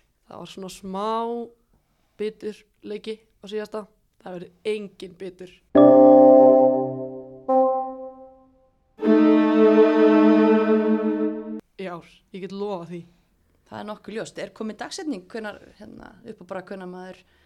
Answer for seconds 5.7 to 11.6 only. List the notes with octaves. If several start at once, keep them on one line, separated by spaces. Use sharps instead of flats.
C3 D4 D5
C4
A3 D#4 A4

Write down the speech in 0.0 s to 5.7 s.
Það var svona smá bitur leiki á síðasta. Það verður engin bitur